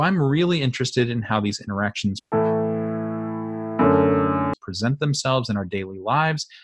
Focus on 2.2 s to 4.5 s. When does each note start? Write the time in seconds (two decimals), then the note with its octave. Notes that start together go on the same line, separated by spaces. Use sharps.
2.32 A2 E3 A3 E4 A4
3.79 F#2 D3 A3 C#4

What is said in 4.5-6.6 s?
present themselves in our daily lives